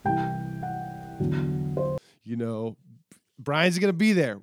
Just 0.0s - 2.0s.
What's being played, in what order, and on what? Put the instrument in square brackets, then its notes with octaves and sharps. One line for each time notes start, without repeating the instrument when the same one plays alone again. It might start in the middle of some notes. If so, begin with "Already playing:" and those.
[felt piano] C2 C3 E3 G5
F#5
E2 D3 F#3
C5